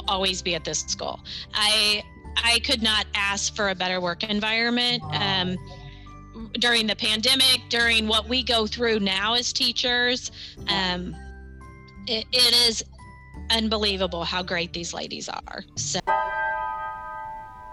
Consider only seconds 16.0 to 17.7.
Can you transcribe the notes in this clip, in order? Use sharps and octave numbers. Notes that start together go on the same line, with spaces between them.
D#5 G5 A5 B5